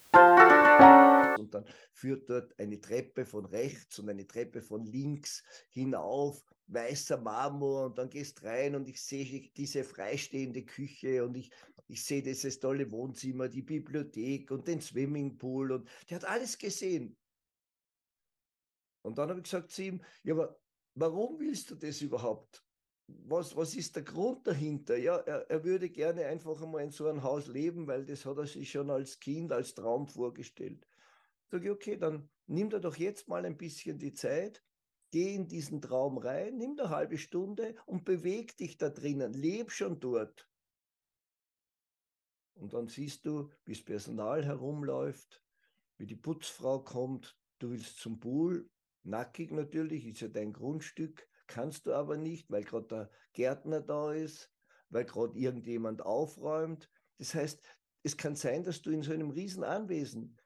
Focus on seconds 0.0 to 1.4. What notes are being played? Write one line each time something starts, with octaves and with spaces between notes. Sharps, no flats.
F3 F4 C5 A5
F#4 A4
D4
D4
C#4 F#5 A#5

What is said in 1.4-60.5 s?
und dann führt dort eine Treppe von rechts und eine Treppe von links hinauf, weißer Marmor und dann gehst rein und ich sehe diese freistehende Küche und ich, ich sehe dieses tolle Wohnzimmer, die Bibliothek und den Swimmingpool und der hat alles gesehen. Und dann habe ich gesagt zu ihm, ja, aber warum willst du das überhaupt? Was, was ist der Grund dahinter? Ja, er, er würde gerne einfach einmal in so einem Haus leben, weil das hat er sich schon als Kind, als Traum vorgestellt. Sag ich, okay, dann nimm dir doch jetzt mal ein bisschen die Zeit, geh in diesen Traum rein, nimm eine halbe Stunde und beweg dich da drinnen, leb schon dort. Und dann siehst du, wie das Personal herumläuft, wie die Putzfrau kommt, du willst zum Pool, nackig natürlich, ist ja dein Grundstück, kannst du aber nicht, weil gerade der Gärtner da ist, weil gerade irgendjemand aufräumt. Das heißt, es kann sein, dass du in so einem riesen Anwesen